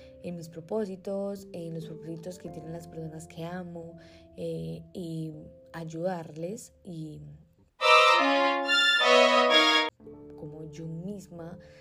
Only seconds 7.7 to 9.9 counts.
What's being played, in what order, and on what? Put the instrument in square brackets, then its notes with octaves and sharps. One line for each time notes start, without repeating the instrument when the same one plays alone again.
[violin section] B4 C5 D#5 A#5 D6 E6
C#4 F4
F6 A6
B3 C#5 D#5 E5
D#4 A#4 F5 C#6 G#6 A#6